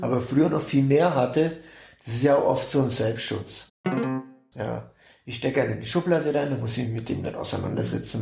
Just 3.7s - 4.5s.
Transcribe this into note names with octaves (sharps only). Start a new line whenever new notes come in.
F#3
C3
A#3
C3